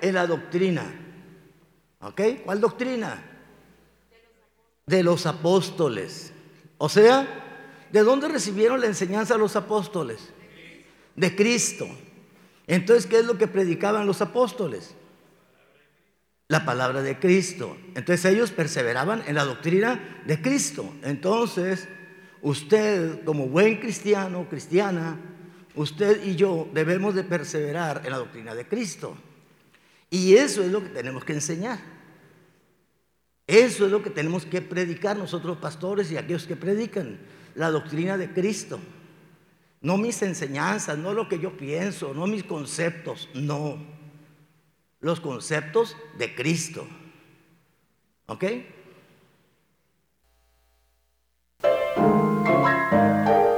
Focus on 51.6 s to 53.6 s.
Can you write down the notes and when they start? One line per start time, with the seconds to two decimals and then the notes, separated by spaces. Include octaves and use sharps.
51.63 C5 D5 E5
51.96 D#3 F3 G#3 A3 F4
52.46 C#3 F3 C5 E5 C#6 C7
52.63 B5 C6 E6 G#6 A#6
52.91 G#1 D#4 D5 F5
53.25 G#4 A#4 D5 F5 G5 A5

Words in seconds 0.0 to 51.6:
en la doctrina. ¿Ok? ¿Cuál doctrina? De los apóstoles. O sea, ¿De dónde recibieron la enseñanza los apóstoles? De Cristo. Entonces, ¿qué es lo que predicaban los apóstoles? La palabra de Cristo. Entonces ellos perseveraban en la doctrina de Cristo. Entonces, usted como buen cristiano, cristiana, usted y yo debemos de perseverar en la doctrina de Cristo. Y eso es lo que tenemos que enseñar. Eso es lo que tenemos que predicar nosotros pastores y aquellos que predican la doctrina de Cristo. No mis enseñanzas, no lo que yo pienso, no mis conceptos, no. Los conceptos de Cristo. ¿Ok?